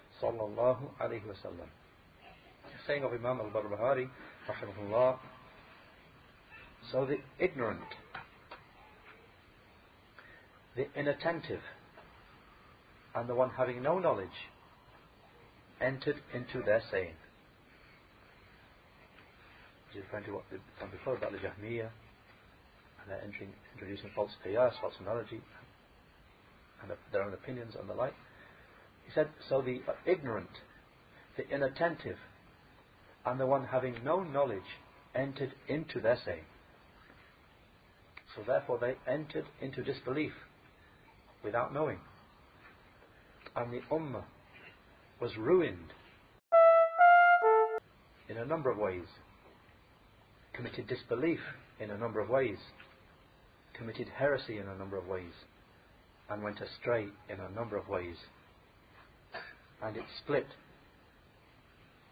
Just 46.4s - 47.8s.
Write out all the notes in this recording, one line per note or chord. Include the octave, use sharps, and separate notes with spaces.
E5
F5
A4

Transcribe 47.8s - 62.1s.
in a number of ways, committed disbelief in a number of ways, committed heresy in a number of ways, and went astray in a number of ways. And it split